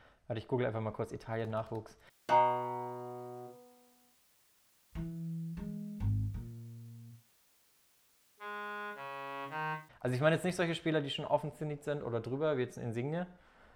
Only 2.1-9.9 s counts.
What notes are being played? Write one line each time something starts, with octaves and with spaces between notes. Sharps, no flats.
B2 F#5 G#5 A#5
E3
G#3
G#1
A#2
G#3
C#3
D#3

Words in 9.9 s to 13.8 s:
Also ich meine jetzt nicht solche Spieler, die schon offensiv sind oder drüber, wie jetzt in Insigne,